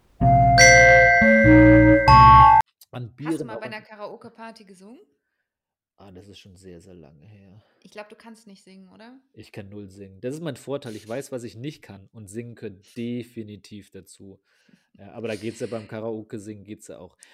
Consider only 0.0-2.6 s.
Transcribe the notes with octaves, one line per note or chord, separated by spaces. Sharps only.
A#1 C3 F5
C5 G6 B6 C7
A3 C#5
A#1 D#4
C2 A#2 A5 C#6
G#5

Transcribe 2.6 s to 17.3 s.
an Bieren. Hast du mal bei einer Karaoke-Party gesungen? Ah, das ist schon sehr, sehr lange her. Ich glaube, du kannst nicht singen, oder? Ich kann null singen. Das ist mein Vorteil. Ich weiß, was ich nicht kann. Und singen gehört definitiv dazu. Ja, aber da geht es ja beim Karaoke-Singen geht's ja auch.